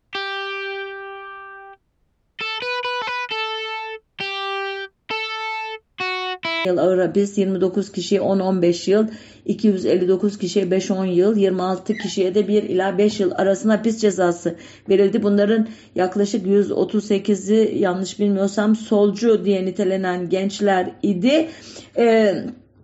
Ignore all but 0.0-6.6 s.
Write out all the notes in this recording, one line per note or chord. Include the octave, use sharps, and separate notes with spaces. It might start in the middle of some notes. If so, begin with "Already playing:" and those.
G4
A4
B4
B4
A4
B4
A4
G4
A4
F#4
E4